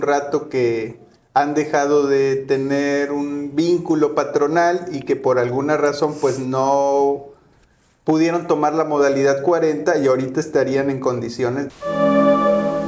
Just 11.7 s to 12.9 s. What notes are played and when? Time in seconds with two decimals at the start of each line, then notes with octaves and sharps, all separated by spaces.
11.85 E3 G#3 C#4 D5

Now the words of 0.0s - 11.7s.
rato que han dejado de tener un vínculo patronal y que por alguna razón pues no pudieron tomar la modalidad 40 y ahorita estarían en condiciones